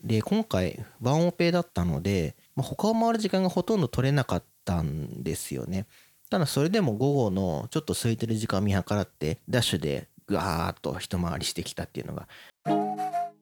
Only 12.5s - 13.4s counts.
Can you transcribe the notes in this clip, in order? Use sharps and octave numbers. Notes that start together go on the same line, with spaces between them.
D#3 G#3 D#4 G#4 F5
F#5
F#5
F5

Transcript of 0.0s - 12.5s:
で、今回、ワンオペだったので、まあ、他を回る時間がほとんど取れなかったんですよね。ただそれでも午後のちょっと空いてる時間を見計らって、ダッシュでぐわーっと一回りしてきたっていうのが